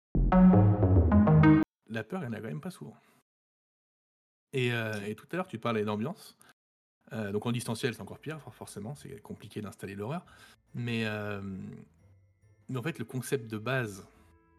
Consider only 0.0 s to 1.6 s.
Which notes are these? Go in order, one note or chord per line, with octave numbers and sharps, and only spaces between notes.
F1
F#3
G#2
F#2
E2
G#3
D#3
D#4